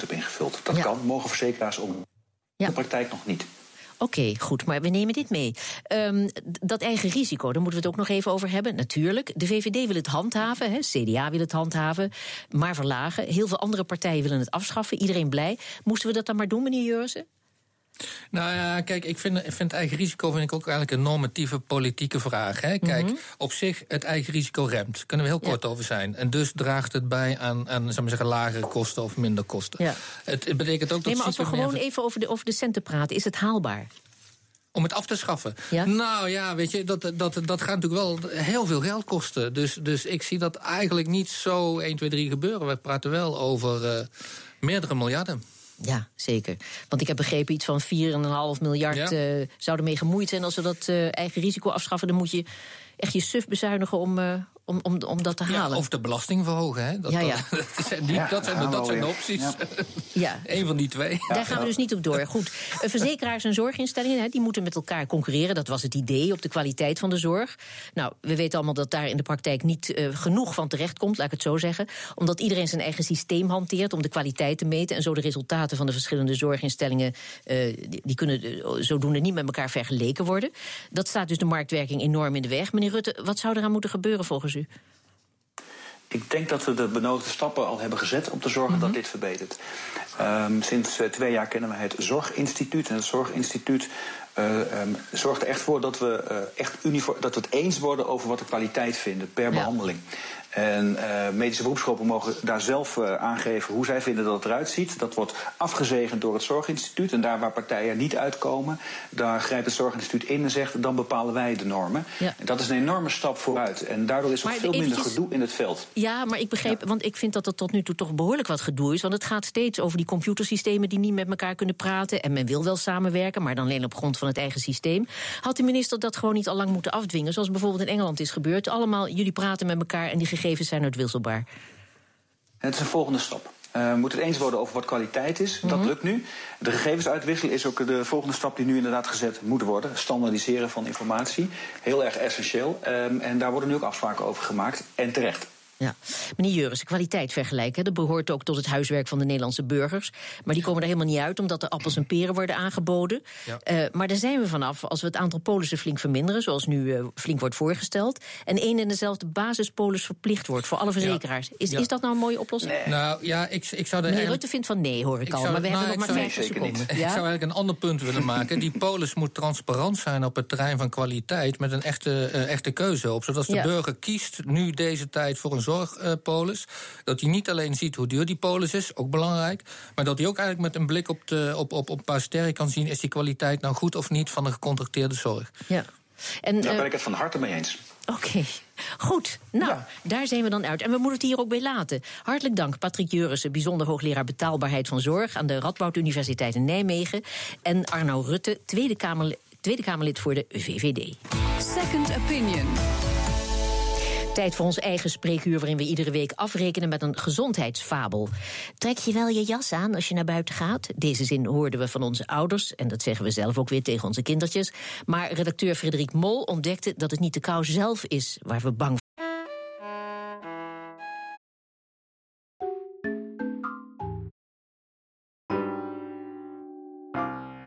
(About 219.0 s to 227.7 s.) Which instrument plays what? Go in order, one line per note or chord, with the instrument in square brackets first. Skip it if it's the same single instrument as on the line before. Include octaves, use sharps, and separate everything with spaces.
[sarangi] E4
D5
G#3
E3
G#5
[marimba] F#4 G4 F#5
A3 C#4 G#4 E5 A6
A3 C4 D4 B4 A5 G6
C6 D6 D#6 F6
D#2 G#2 E3 G4 G#5 A5
[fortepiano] G#2 G3 B4 [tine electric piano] D4 F#4 G5
[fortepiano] C2 F5 D6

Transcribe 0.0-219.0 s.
hebt ingevuld. Dat Ja. kan, mogen verzekeraars. Ja. In de praktijk nog niet. Oké, goed, maar we nemen dit mee. Ehm, dat eigen risico, daar moeten we het ook nog even over hebben. Natuurlijk, de VVD wil het handhaven, CDA wil het handhaven, maar verlagen. Heel veel andere partijen willen het afschaffen, iedereen blij. Moesten we dat dan maar doen, meneer Jurissen? Nou ja, kijk, ik vind, ik vind eigen risico vind ik ook eigenlijk een normatieve politieke vraag. Hè. Kijk, Mhm. op zich, het eigen risico remt. Kunnen we heel kort over zijn. En dus draagt het bij aan, aan maar zeggen, lagere kosten of minder kosten. Ja. Het, het betekent ook dat Nee, maar als we meer gewoon even over de, over de centen praten, is het haalbaar? Om het af te schaffen? Ja? Nou ja, weet je, dat, dat, dat gaat natuurlijk wel heel veel geld kosten. Dus, dus ik zie dat eigenlijk niet zo 1, 2, 3 gebeuren. We praten wel over eh, meerdere miljarden. Ja, zeker. Want ik heb begrepen, iets van 4,5 miljard Ja. eh, zou ermee gemoeid zijn. Als we dat eh, eigen risico afschaffen, dan moet je echt je suf bezuinigen om, eh, om, om, om dat te Ja, halen. of de belasting verhogen. Hè? Dat, Ja, ja. Dat, dat zijn, die, Ja, dat zijn, dat de opties. Ja. Ja. Eén van die twee. Daar gaan we dus niet op door. Goed. Eh, Verzekeraars en zorginstellingen hè, die moeten met elkaar concurreren. Dat was het idee op de kwaliteit van de zorg. Nou, we weten allemaal dat daar in de praktijk niet eh, genoeg van terecht komt, laat ik het zo zeggen. Omdat iedereen zijn eigen systeem hanteert om de kwaliteit te meten. En zo de resultaten van de verschillende zorginstellingen. eh, die, die kunnen zodoende niet met elkaar vergeleken worden. Dat staat dus de marktwerking enorm in de weg. Meneer Rutte, wat zou eraan moeten gebeuren volgens u? u. Ik denk dat we de benodigde stappen al hebben gezet om te zorgen dat dit verbetert. Ehm, sinds eh, twee jaar kennen we het Zorginstituut. En het Zorginstituut eh, ehm, zorgt er echt voor dat we, eh, echt uniform, dat we het eens worden over wat de kwaliteit vinden per Ja. behandeling. En medische beroepsgroepen mogen daar zelf aangeven hoe zij vinden dat het eruit ziet. Dat wordt afgezegend door het Zorginstituut. En daar waar partijen niet uitkomen, daar grijpt het Zorginstituut in en zegt: dan bepalen wij de normen. Ja. En dat is een enorme stap vooruit. En daardoor is er veel minder gedoe in het veld. Ja, maar ik begreep, want ik vind dat er tot nu toe toch behoorlijk wat gedoe is. Want het gaat steeds over die computersystemen die niet met elkaar kunnen praten. En men wil wel samenwerken, maar dan alleen op grond van het eigen systeem. Had de minister dat gewoon niet al lang moeten afdwingen, zoals bijvoorbeeld in Engeland is gebeurd? Allemaal, jullie praten met elkaar en die gegevens zijn uitwisselbaar. Het is een volgende stap. Eh, we moeten het eens worden over wat kwaliteit is. Dat lukt nu. De gegevensuitwisseling is ook de volgende stap die nu inderdaad gezet moet worden. Standaardiseren van informatie. Heel erg essentieel. Ehm, en daar worden nu ook afspraken over gemaakt. En terecht. Ja. Meneer Juris, kwaliteit vergelijken, dat behoort ook tot het huiswerk van de Nederlandse burgers. Maar die komen er helemaal niet uit, omdat er appels en peren worden aangeboden. Ja. Eh, maar daar zijn we vanaf als we het aantal polissen flink verminderen, zoals nu eh, flink wordt voorgesteld. En één en dezelfde basispolis verplicht wordt voor alle verzekeraars. Is, Ja. is dat nou een mooie oplossing? Nou ja, ik, ik zou er Meneer Rutte vindt van nee, hoor ik, Ik al. zou- maar we nou, hebben nog ik maar zou- vijf Nee, zeker seconden. Ik zou eigenlijk een ander punt willen maken. Die polis moet transparant zijn op het terrein van kwaliteit... met een echte, eh, echte keuze op. Zodat de burger kiest nu deze tijd voor een zorgpolis. dat hij niet alleen ziet hoe duur die polis is, ook belangrijk... maar dat hij ook eigenlijk met een blik op, de, op, op, op een paar sterren kan zien... is die kwaliteit nou goed of niet van de gecontracteerde zorg. Ja. En, Daar eh, ben ik het van harte mee eens. Oké, goed. Nou, daar zijn we dan uit. En we moeten het hier ook bij laten. Hartelijk dank, Patrick Jurissen, bijzonder hoogleraar betaalbaarheid van zorg aan de Radboud Universiteit in Nijmegen. En Arno Rutte, Tweede, Kamer, Tweede Kamerlid voor de VVD. Second opinion. Tijd voor ons eigen spreekuur, waarin we iedere week afrekenen met een gezondheidsfabel. Trek je wel je jas aan als je naar buiten gaat? Deze zin hoorden we van onze ouders, en dat zeggen we zelf ook weer tegen onze kindertjes. Maar redacteur Frederik Mol ontdekte dat het niet de kou zelf is waar we bang